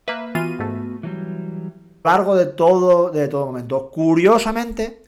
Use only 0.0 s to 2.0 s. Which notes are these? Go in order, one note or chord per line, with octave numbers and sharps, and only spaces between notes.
A#3 B4 E5
E3 B3 F4 F#4 D#7
G#2 A3
E3 F#3 G3